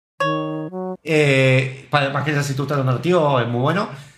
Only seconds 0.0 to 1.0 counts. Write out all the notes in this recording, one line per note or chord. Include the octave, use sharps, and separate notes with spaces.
D#3 C#5
F#3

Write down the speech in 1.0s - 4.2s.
Eh, para más que esa si tú estás narrativo, es muy bueno.